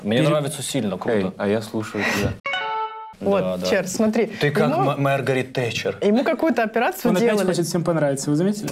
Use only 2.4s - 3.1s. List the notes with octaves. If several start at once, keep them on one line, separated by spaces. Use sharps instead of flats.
C#5
F#5
A4